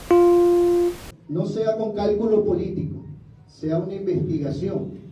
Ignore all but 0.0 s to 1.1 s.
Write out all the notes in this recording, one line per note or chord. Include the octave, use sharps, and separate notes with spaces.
F4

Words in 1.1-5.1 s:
no sea con cálculo político, sea una investigación